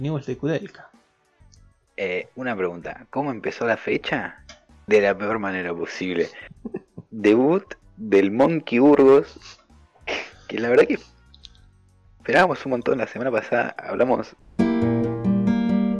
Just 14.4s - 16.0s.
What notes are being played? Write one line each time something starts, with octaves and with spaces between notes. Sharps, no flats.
A#3 E4 G4
A#2
A#2
G3
A#3
G3